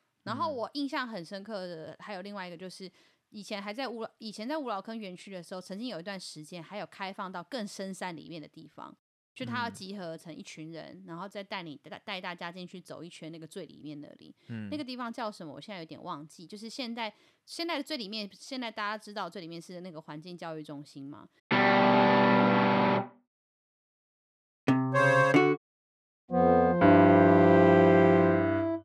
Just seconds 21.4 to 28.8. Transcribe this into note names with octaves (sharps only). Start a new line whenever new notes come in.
B2 G3
C3
C#3 C5 C#5
D3 F#4
F2 F3 B3 C5
G2 E4 G4